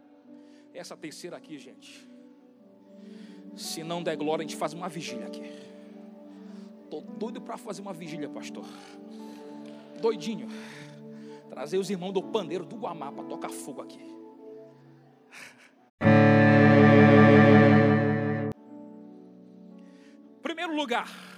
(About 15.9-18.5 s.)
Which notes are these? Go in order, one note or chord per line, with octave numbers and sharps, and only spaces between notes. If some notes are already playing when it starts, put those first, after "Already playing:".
A2 D3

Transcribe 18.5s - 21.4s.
Primeiro lugar,